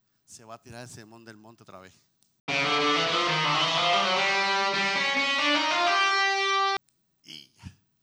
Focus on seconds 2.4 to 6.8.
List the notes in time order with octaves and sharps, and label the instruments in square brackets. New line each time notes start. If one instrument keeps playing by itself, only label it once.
[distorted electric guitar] C#3
D3
D3
E3
E3
F3
D#3
D3
D#3
E3
F3
G3
F#3
G3
G3
C#4
C#4
D4
D#4
F4
G4